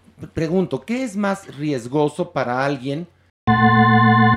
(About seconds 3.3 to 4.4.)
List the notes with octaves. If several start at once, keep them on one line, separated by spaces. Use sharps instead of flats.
A#2 A3 F#5 C6 A6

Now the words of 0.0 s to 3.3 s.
pregunto, ¿qué es más riesgoso para alguien?